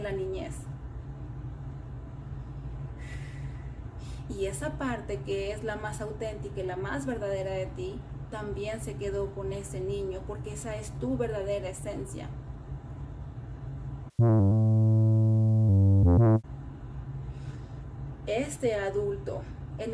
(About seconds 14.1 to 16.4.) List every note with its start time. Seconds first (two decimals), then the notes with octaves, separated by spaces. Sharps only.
14.19 A#2
14.29 A2
14.40 G2
14.51 A2
15.69 G2
16.03 F2
16.17 A#2
16.26 A2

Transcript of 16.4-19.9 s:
Este adulto en